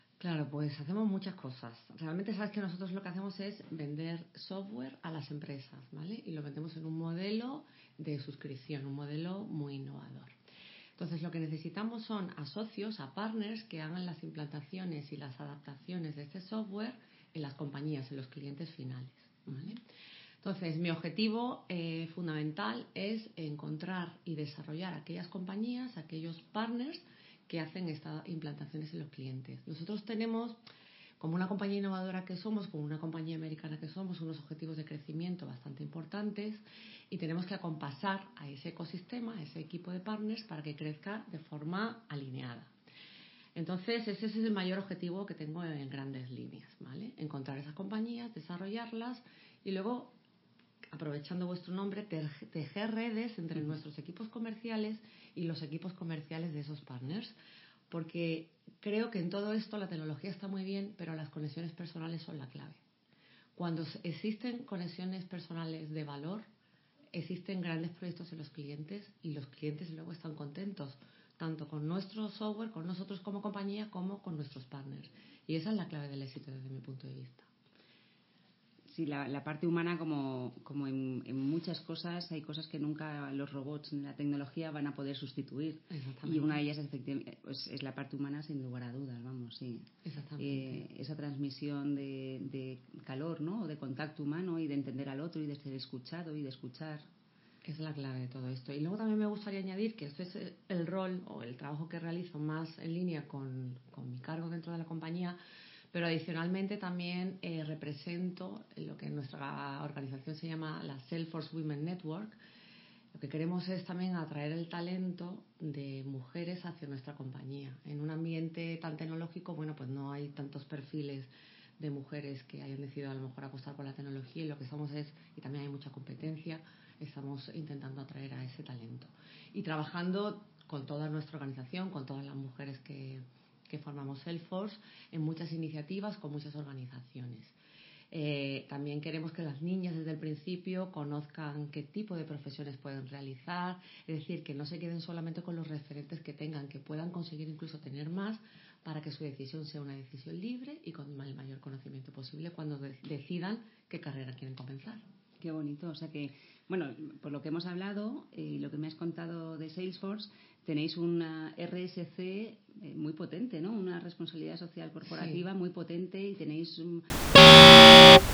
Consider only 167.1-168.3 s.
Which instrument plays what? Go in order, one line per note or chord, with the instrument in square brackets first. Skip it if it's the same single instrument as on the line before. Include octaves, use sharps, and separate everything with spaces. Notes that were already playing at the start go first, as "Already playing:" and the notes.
[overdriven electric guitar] G4 C#5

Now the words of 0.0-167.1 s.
Claro, pues hacemos muchas cosas. Realmente sabes que nosotros lo que hacemos es vender software a las empresas, ¿vale? Y lo vendemos en un modelo de suscripción, un modelo muy innovador. Entonces, lo que necesitamos son a socios, a partners que hagan las implantaciones y las adaptaciones de este software en las compañías, en los clientes finales. Entonces, mi objetivo eh, fundamental es encontrar y desarrollar aquellas compañías, aquellos partners que hacen estas implantaciones en los clientes. Nosotros tenemos como una compañía innovadora que somos, como una compañía americana que somos, unos objetivos de crecimiento bastante importantes y tenemos que acompasar a ese ecosistema, a ese equipo de partners para que crezca de forma alineada. Entonces, ese es el mayor objetivo que tengo en grandes líneas, ¿vale? Encontrar esas compañías, desarrollarlas y luego, aprovechando vuestro nombre, tejer redes entre nuestros equipos comerciales y los equipos comerciales de esos partners porque creo que en todo esto la tecnología está muy bien, pero las conexiones personales son la clave. Cuando existen conexiones personales de valor, existen grandes proyectos en los clientes y los clientes luego están contentos, tanto con nuestro software, con nosotros como compañía, como con nuestros partners. Y esa es la clave del éxito desde mi punto de vista. Sí, la, parte humana, como, como en, muchas cosas, hay cosas que nunca los robots ni la tecnología van a poder sustituir. Y una de ellas es, pues, es la parte humana, sin lugar a dudas, vamos, sí. Eh, esa transmisión de, de calor, ¿no? De contacto humano y de entender al otro y de ser escuchado y de escuchar. Es la clave de todo esto. Y luego también me gustaría añadir que este es el rol o el trabajo que realizo más en línea con, con mi cargo dentro de la compañía pero adicionalmente también eh, represento lo que en nuestra organización se llama la Salesforce Women Network. Lo que queremos es también atraer el talento de mujeres hacia nuestra compañía. En un ambiente tan tecnológico, bueno, pues no hay tantos perfiles de mujeres que hayan decidido a lo mejor apostar por la tecnología y lo que estamos es, y también hay mucha competencia, estamos intentando atraer a ese talento. Y trabajando con toda nuestra organización, con todas las mujeres que, que formamos Salesforce en muchas iniciativas con muchas organizaciones. Eh, también queremos que las niñas desde el principio conozcan qué tipo de profesiones pueden realizar, es decir, que no se queden solamente con los referentes que tengan, que puedan conseguir incluso tener más para que su decisión sea una decisión libre y con el mayor conocimiento posible cuando decidan qué carrera quieren comenzar. Qué bonito. O sea que, bueno, por lo que hemos hablado y lo que me has contado de Salesforce, tenéis una RSC eh, muy potente, ¿no? Una responsabilidad social corporativa muy potente y tenéis,